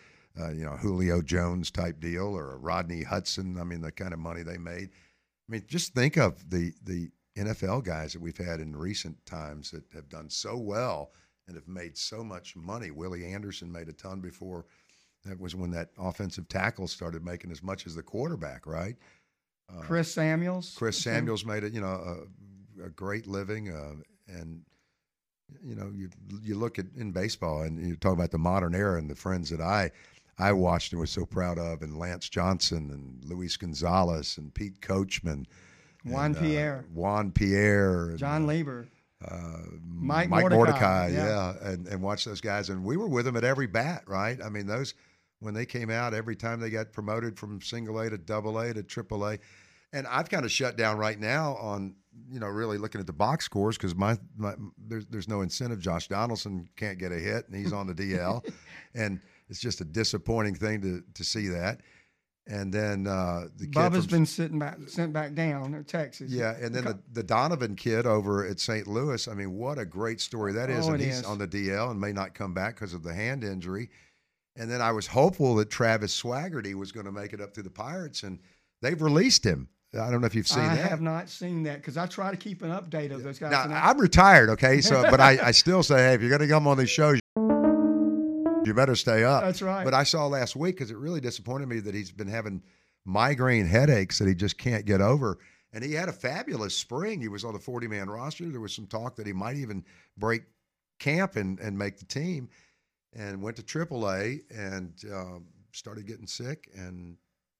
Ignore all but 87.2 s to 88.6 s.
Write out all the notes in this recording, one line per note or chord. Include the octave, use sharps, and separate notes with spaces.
A3
D4
D#4
E4